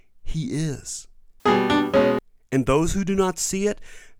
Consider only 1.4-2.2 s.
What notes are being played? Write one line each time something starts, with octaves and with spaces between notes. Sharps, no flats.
B2 G3 G#4
D4
B2 G#3 C#4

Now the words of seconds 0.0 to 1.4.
he is.